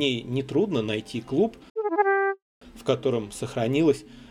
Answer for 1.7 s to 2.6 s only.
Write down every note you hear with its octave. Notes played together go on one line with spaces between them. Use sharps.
A4
G#4
E4
G#4
G4